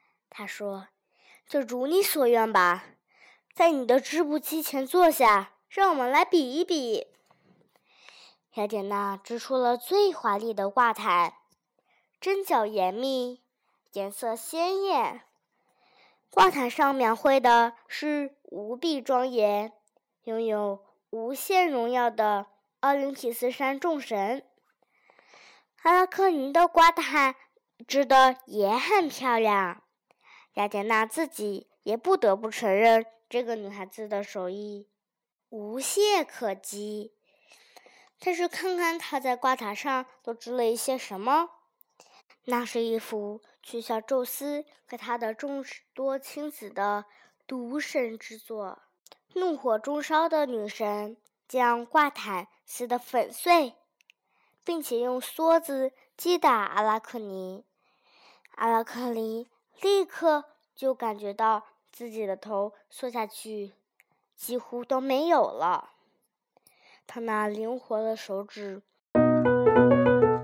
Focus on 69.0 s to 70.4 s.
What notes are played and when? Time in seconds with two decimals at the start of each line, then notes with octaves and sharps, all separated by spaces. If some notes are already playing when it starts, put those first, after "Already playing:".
69.15 B2 D#4
69.45 B4
69.66 A4
69.75 B2 B4
69.91 C#5
70.06 B4
70.22 A4